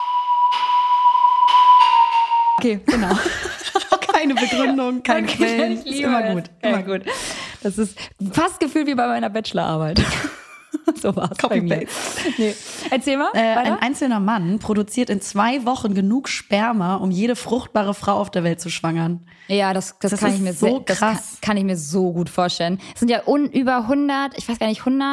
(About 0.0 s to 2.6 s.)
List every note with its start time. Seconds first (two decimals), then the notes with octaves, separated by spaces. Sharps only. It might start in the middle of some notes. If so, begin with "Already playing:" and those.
Already playing: B5
0.51 B5
1.48 B5
1.80 A#5
2.11 A#5